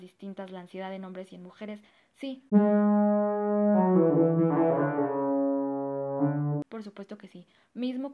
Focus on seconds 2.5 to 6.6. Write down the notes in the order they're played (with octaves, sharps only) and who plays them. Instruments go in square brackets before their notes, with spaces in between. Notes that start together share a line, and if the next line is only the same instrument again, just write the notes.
[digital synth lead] G#3
F#3
E3
D3
E3
E3
D3
E3
C#3
D3
C#3
D3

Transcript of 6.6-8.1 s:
por supuesto que sí. Mismo